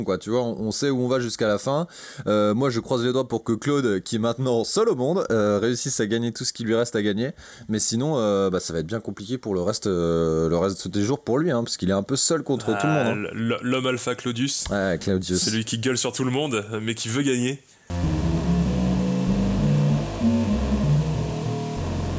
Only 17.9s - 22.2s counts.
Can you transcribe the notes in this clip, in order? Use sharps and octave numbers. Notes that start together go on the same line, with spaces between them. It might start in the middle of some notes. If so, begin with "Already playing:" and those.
Already playing: F2
C#2 D#3
E3
C#2
F3
C3 F#3
C3
G#1 G3
D3 G#3
G#1 A3
G2 A#3
G#3
C2 A3
G#3
C2 D3
D#3
A#2
A#2
F1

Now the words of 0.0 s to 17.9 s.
quoi. Tu vois, on, on sait où on va jusqu'à la fin. Euh, moi, je croise les doigts pour que Claude, qui est maintenant seul au monde, euh, réussisse à gagner tout ce qui lui reste à gagner. Mais sinon, bah, ça va être bien compliqué pour le reste, le reste des jours pour lui, hein, parce qu'il est un peu seul contre tout le monde. hein. l- L'homme alpha Claudius, Ouais, Claudius. celui qui gueule sur tout le monde, mais qui veut gagner.